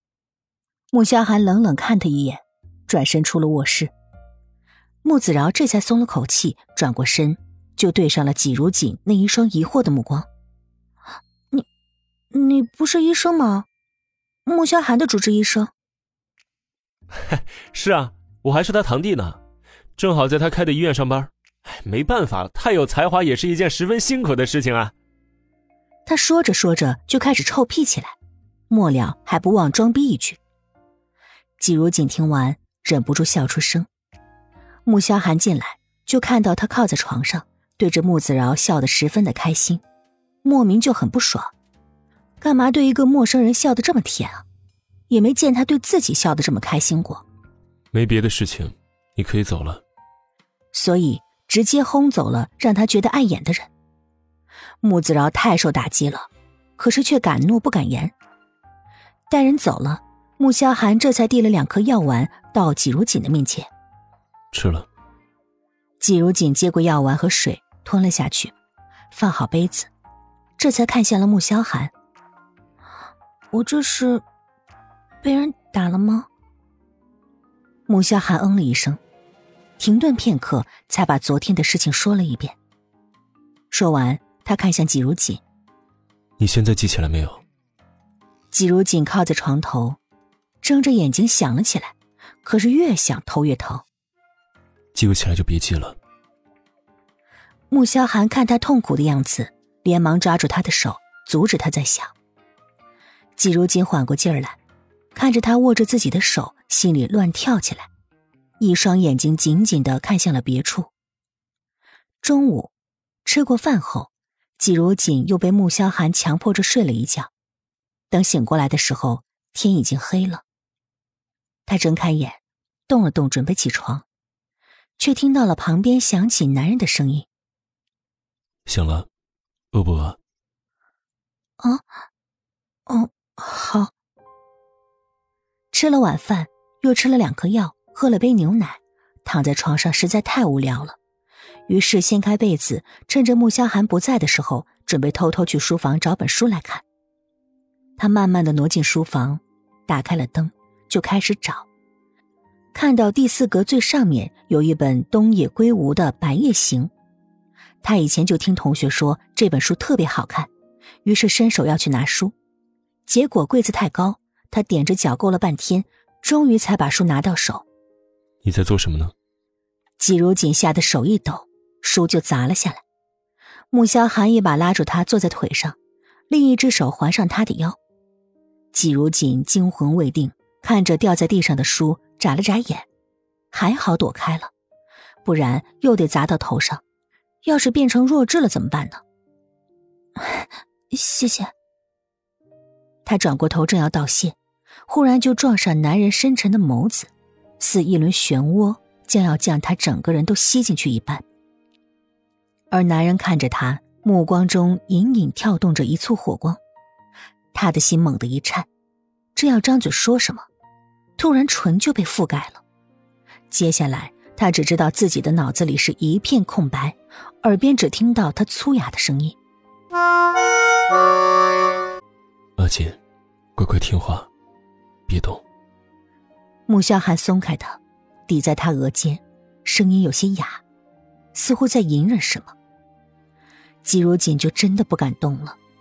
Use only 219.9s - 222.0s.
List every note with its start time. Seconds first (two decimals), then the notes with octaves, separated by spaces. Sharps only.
219.92 F4
220.35 A#4 F#5
220.91 F#3 D5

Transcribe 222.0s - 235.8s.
：“阿锦，乖乖听话，别动。”穆萧寒松开他，抵在他额间，声音有些哑，似乎在隐忍什么。季如锦就真的不敢动了，